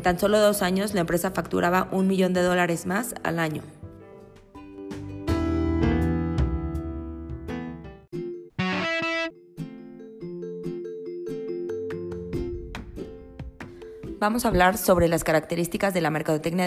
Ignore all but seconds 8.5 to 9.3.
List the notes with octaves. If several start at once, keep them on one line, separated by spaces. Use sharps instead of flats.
F#3
D4
E4
E4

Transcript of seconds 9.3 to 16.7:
Vamos a hablar sobre las características de la mercadotecnia